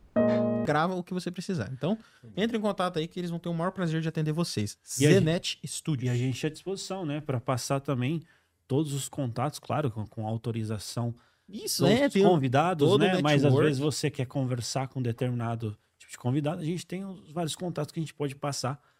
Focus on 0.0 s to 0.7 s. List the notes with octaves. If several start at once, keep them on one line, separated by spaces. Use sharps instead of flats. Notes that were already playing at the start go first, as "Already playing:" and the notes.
A#2 G#3 D#5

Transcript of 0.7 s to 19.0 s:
grava o que você precisar. Então, entre em contato aí que eles vão ter o maior prazer de atender vocês. E Zenet E Studios. a gente à disposição, né? Para passar também todos os contatos, claro, com, com autorização Isso, dos é, tem um- convidados, né? Mas às vezes você quer conversar com determinado tipo de convidado, a gente tem os vários contatos que a gente pode passar